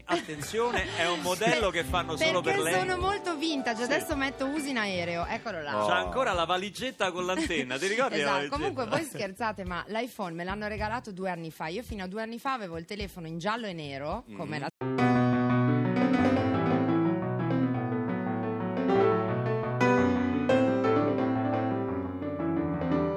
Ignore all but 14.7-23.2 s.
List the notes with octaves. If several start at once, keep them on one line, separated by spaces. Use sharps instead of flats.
C3
B2 B3
B2
B2
B2
D3
F#3
B3
D3 C4
B3
G2
C4
A2 C4
E3 G3 E4
B3
A2 C4
A2 E3 E4
F#3
B2
B2 E3 E4
C4
B2
B3
A2 B3
A3 B3
F#3 B3
A2
A3
F#3
A3 C4
G3 G4
A2
A3 A4
F#3
B2
A3
B2
G3 B3 B4
F#2
F#2
D3
A2 C4 C5
G3
A2 A3 A4
D3 D4
G3
C4
A2 C4
A2
D4
A2 C4
G3
F#2
F#2
D3 D4
F#2 E3 E4
E2 D3 D4
E2
C4
D3 G3 D4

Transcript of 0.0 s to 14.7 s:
Attenzione, è un modello che fanno solo per Perché lei. sono molto vintage, adesso metto usi in aereo, eccolo là. Oh. C'ha ancora la valigetta con l'antenna, ti ricordi Esatto, comunque voi scherzate, ma l'iPhone me l'hanno regalato due anni fa. Io fino a due anni fa avevo il telefono in giallo e nero, come la